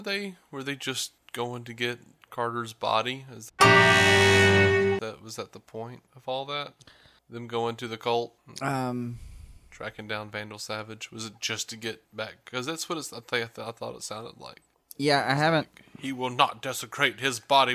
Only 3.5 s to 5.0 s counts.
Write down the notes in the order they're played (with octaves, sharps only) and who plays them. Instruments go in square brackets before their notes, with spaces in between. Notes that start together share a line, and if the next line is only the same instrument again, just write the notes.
[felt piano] A#1 E5 D6 [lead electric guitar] G2 A#5 [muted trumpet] F#4 [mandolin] G4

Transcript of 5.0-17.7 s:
that was that the point of all that? Them going to the cult, Um, tracking down Vandal Savage. Was it just to get back? Because that's what it's, I, think, I thought it sounded like. yeah, I haven't, He will not desecrate his body.